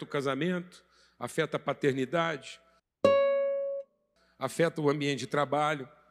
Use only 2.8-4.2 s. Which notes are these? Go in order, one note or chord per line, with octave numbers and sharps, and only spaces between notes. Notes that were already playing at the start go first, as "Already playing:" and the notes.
C#5